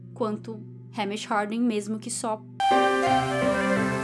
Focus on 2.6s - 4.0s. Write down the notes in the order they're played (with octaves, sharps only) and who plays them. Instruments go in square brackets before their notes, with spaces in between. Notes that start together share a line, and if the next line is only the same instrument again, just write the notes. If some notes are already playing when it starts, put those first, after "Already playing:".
Already playing: [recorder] G5
[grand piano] C4 G4 D5
[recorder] F5
[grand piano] C3 [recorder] G5
[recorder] D5
[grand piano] G3 C4
[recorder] C5
D5
C5
[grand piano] C3 [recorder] A4